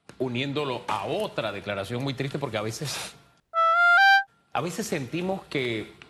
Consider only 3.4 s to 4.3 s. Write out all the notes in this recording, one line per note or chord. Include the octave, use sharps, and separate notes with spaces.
E5
F5
G5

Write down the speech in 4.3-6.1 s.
a veces sentimos que